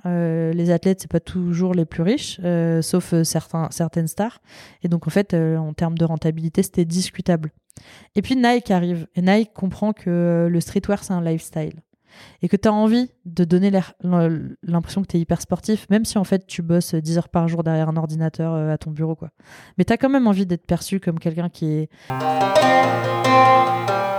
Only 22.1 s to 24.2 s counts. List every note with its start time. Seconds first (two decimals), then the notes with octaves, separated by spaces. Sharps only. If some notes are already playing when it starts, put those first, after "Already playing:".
Already playing: C3
22.20 D#3
22.41 G3
22.56 D#4
22.61 F3 C4
22.83 A#2
23.04 F3
23.24 A#2 C4
23.45 F3
23.67 A#2
23.88 G3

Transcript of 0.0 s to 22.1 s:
Euh, les athlètes, c'est pas toujours les plus riches, euh, sauf euh, certains, certaines stars. Et donc en fait, euh, en termes de rentabilité, c'était discutable. Et puis Nike arrive. Et Nike comprend que euh, le streetwear, c'est un lifestyle. Et que tu as envie de donner l'impression que tu es hyper sportif, même si en fait tu bosses 10 heures par jour derrière un ordinateur euh, à ton bureau. quoi. Mais tu as quand même envie d'être perçu comme quelqu'un qui est...